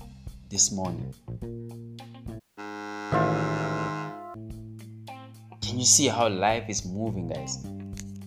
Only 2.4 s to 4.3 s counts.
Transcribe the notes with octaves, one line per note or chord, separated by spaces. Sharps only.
G#2
A1 D#3 F4 E5